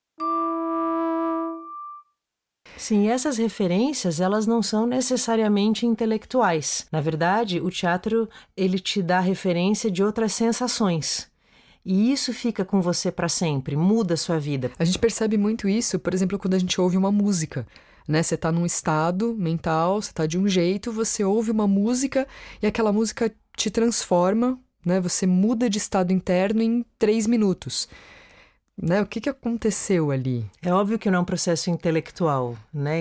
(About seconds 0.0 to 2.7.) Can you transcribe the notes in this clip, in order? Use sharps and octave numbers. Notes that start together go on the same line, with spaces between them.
E4 D6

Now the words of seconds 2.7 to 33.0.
Sim, essas referências, elas não são necessariamente intelectuais. Na verdade, o teatro, ele te dá referência de outras sensações. E isso fica com você para sempre, muda a sua vida. A gente percebe muito isso, por exemplo, quando a gente ouve uma música. Né? Você está num estado mental, você está de um jeito, você ouve uma música e aquela música te transforma, né? Você muda de estado interno em três minutos. Né? O que, que aconteceu ali? É óbvio que não é um processo intelectual, né?